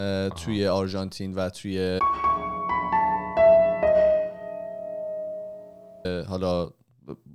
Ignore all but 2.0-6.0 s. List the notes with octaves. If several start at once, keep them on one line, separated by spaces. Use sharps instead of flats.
C#6
C#6
B5
A5
E5
D#5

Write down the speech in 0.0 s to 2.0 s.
توی آرژانتین و توی